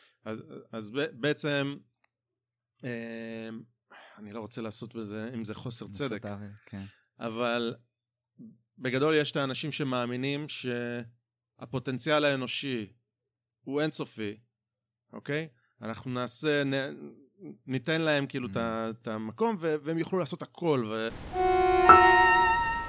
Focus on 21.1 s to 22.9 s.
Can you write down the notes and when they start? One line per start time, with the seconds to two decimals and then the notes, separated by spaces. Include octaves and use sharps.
21.34 F4 F#4
21.89 A#5 E6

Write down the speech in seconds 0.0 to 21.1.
אז, אז בעצם, אה, אני לא רוצה לעשות בזה, אם זה חוסר צדק, כן. אבל בגדול יש את האנשים שמאמינים שהפוטנציאל האנושי הוא אינסופי, אוקיי? אנחנו נעשה, נ, ניתן להם כאילו mm-hmm. את המקום והם יוכלו לעשות הכל